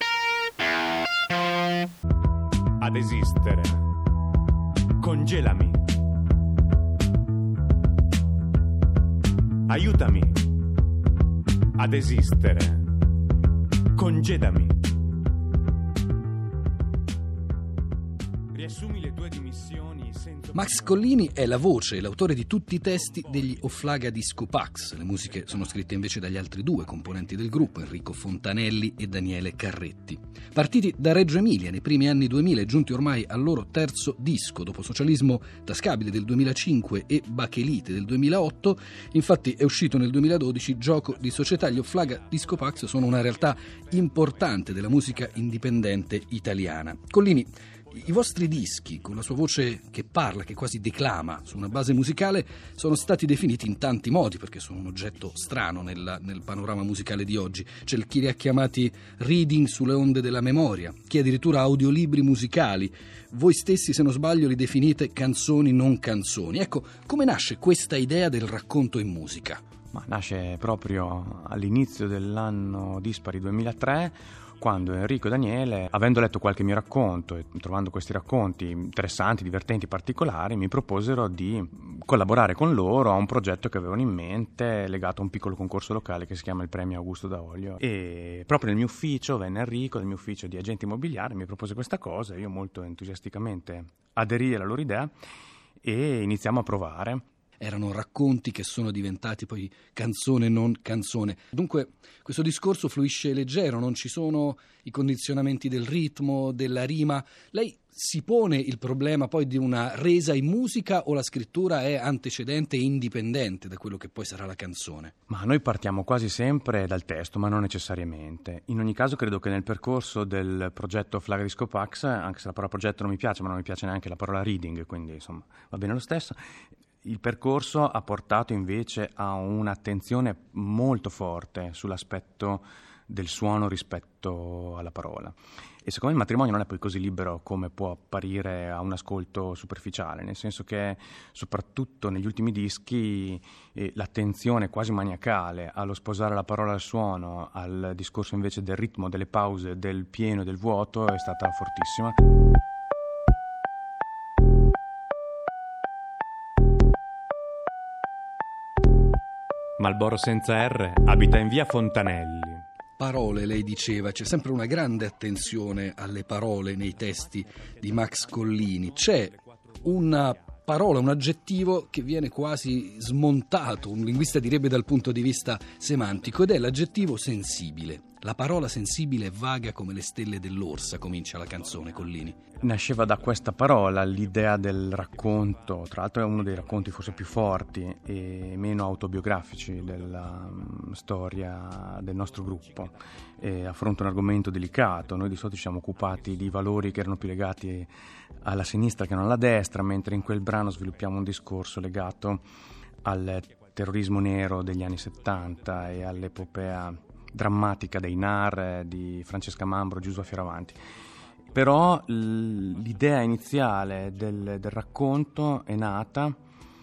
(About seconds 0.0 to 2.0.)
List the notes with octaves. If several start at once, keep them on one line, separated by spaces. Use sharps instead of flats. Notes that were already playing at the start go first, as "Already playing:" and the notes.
A#4
E2
F5
F3